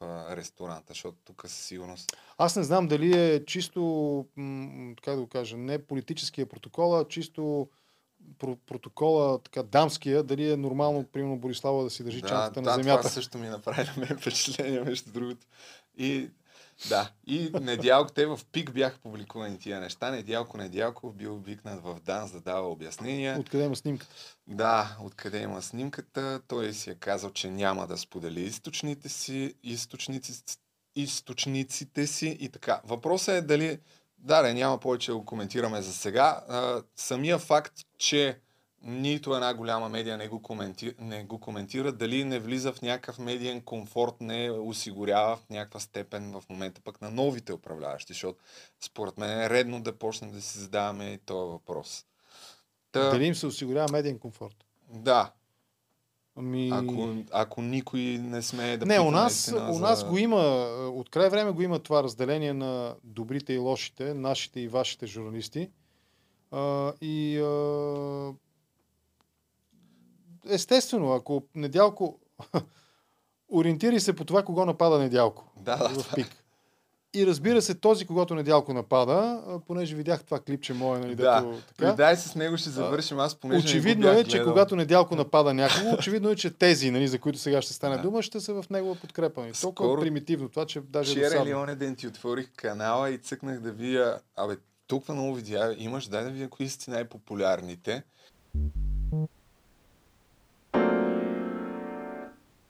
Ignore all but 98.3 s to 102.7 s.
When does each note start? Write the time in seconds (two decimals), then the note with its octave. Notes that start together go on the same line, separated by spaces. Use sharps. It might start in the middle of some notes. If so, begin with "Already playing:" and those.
98.54 D2
98.75 G1
99.12 D#3
100.74 F#3 A3 A#3 C4 D4 F4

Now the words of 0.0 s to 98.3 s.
ресторанта, защото тук със сигурност... Аз не знам дали е чисто, как да го кажа, не политическия протокол, а чисто про- протокола, така, дамския, дали е нормално, примерно, Борислава да си държи да, чантата да, на земята. това също ми направи на мен впечатление, между другото. И да, и Недялко, те в пик бяха публикувани тия неща. Недялко Недялков бил викнат в ДАНС да дава обяснения. Откъде има снимката? Да, откъде има снимката. Той си е казал, че няма да сподели източните си, източници, източниците си и така. Въпросът е дали... Да, не, няма повече да го коментираме за сега. А, самия факт, че нито една голяма медия не го, коменти... не го коментира, дали не влиза в някакъв медиен комфорт, не осигурява в някаква степен в момента пък на новите управляващи, защото според мен е редно да почнем да си задаваме този въпрос. Та... Дали им се осигурява медиен комфорт? Да. Ами... Ако, ако никой не смее да не, у нас, у нас за... го има, от край време го има това разделение на добрите и лошите, нашите и вашите журналисти. А, и а, естествено, ако Недялко ориентири се по това, кого напада Недялко Да, да, в пик. И разбира се, този, когато Недялко напада, понеже видях това клипче мое, нали, Да. дето така. дай с него ще завършим. Аз понеже Очевидно е, че когато Недялко напада някого, очевидно е, че тези, нали, за които сега ще стане Да. дума, ще са в негова подкрепа. И толкова Скоро- примитивно това, че даже Вчера или досадно. оня ден ти отворих канала и цъкнах да видя, абе, толкова много видеа имаш, дай да видя кои са ти най-популярните.